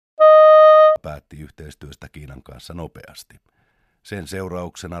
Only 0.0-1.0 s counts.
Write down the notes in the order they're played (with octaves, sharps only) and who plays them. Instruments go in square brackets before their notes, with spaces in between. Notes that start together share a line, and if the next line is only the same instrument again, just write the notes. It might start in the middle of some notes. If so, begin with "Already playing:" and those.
[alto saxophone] D#5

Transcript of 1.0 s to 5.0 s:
päätti yhteistyöstä Kiinan kanssa nopeasti. Sen seurauksena